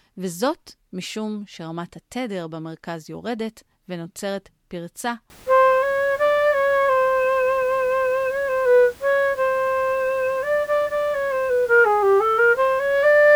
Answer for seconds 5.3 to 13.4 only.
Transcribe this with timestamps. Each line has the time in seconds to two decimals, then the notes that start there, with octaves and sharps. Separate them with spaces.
5.47 C5
5.82 C#5
6.18 D5
6.53 C#5
6.88 C5
8.30 C#5
8.48 C5
8.65 B4
9.01 C#5
9.36 C5
10.42 D5
10.67 D5
10.89 D5
11.14 C#5
11.31 C5
11.49 B4
11.67 A#4
11.84 G#4
12.02 G4
12.20 A4
12.38 A#4
12.55 C5
12.79 C#5
13.03 D5